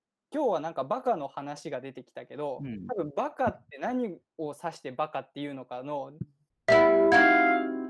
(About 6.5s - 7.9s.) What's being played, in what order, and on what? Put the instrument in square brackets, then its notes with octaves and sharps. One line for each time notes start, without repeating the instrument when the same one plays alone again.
[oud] G3 B3 E4 [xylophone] E5
[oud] C4 D#4 F#4 [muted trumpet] F5 [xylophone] G#6